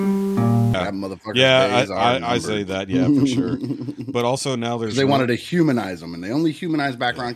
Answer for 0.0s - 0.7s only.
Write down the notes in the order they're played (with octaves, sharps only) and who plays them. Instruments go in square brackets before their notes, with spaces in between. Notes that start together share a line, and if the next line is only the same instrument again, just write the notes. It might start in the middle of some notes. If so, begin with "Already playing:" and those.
Already playing: [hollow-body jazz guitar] G3
A#2